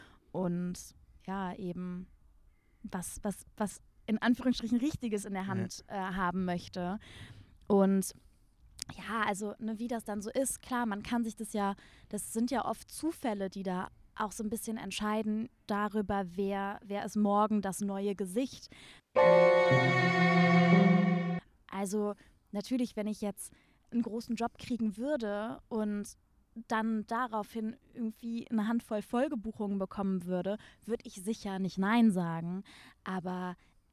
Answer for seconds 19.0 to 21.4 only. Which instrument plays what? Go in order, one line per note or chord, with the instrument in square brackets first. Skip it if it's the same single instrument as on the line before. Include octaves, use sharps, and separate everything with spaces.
[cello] F3 F#4 [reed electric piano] C5 D5 A5
[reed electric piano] C3
G3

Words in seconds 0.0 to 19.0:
und ja, eben was, was, was in Anführungsstrichen Richtiges in der Hand äh, haben möchte. Und ja, also ne, wie das dann so ist, klar, man kann sich das ja, das sind ja oft Zufälle, die da auch so ein bisschen entscheiden darüber, wer, wer ist morgen das neue Gesicht.